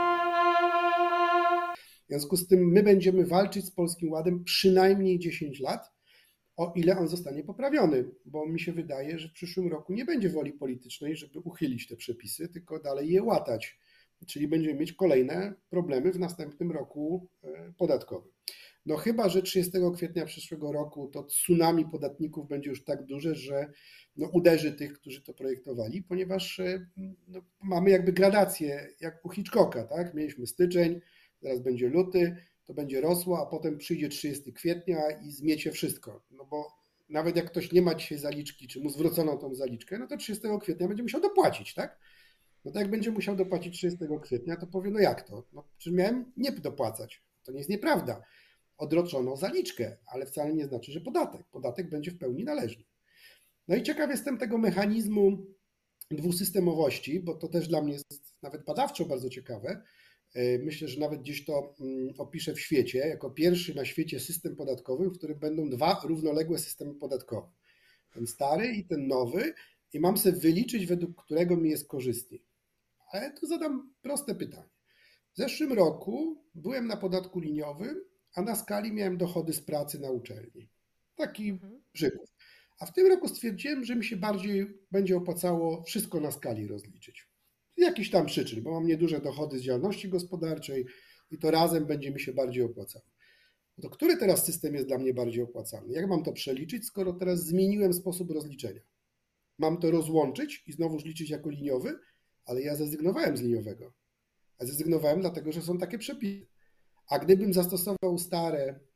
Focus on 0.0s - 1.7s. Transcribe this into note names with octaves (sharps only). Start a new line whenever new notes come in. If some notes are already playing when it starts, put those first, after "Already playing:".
Already playing: F4
F4
F4
F4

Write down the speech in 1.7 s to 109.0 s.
W związku z tym my będziemy walczyć z Polskim Ładem przynajmniej 10 lat, o ile on zostanie poprawiony, bo mi się wydaje, że w przyszłym roku nie będzie woli politycznej, żeby uchylić te przepisy, tylko dalej je łatać czyli będziemy mieć kolejne problemy w następnym roku e, podatkowym. No chyba, że 30 kwietnia przyszłego roku to tsunami podatników będzie już tak duże, że no uderzy tych, którzy to projektowali, ponieważ e, no mamy jakby gradację, jak u Hitchcocka, tak? Mieliśmy styczeń, teraz będzie luty, to będzie rosło, a potem przyjdzie 30 kwietnia i zmiecie wszystko. No bo nawet jak ktoś nie ma dzisiaj zaliczki, czy mu zwrócono tą zaliczkę, no to 30 kwietnia będzie musiał dopłacić, tak? No to jak będzie musiał dopłacić 30 kwietnia, to powie, no jak to? No, czy miałem nie dopłacać? To nie jest nieprawda. Odroczono zaliczkę, ale wcale nie znaczy, że podatek. Podatek będzie w pełni należny. No i ciekaw jestem tego mechanizmu dwusystemowości, bo to też dla mnie jest nawet badawczo bardzo ciekawe. Myślę, że nawet gdzieś to mm, opiszę w świecie, jako pierwszy na świecie system podatkowy, w którym będą dwa równoległe systemy podatkowe. Ten stary i ten nowy, i mam sobie wyliczyć, według którego mi jest korzystniej. Ale tu zadam proste pytanie. W zeszłym roku byłem na podatku liniowym, a na skali miałem dochody z pracy na uczelni. Taki mhm. przykład. A w tym roku stwierdziłem, że mi się bardziej będzie opłacało wszystko na skali rozliczyć. Z jakichś tam przyczyn, bo mam nieduże dochody z działalności gospodarczej i to razem będzie mi się bardziej opłacało. To który teraz system jest dla mnie bardziej opłacalny? Jak mam to przeliczyć, skoro teraz zmieniłem sposób rozliczenia? Mam to rozłączyć i znowuż liczyć jako liniowy, ale ja zrezygnowałem z liniowego. A zrezygnowałem dlatego, że są takie przepisy. A gdybym zastosował stare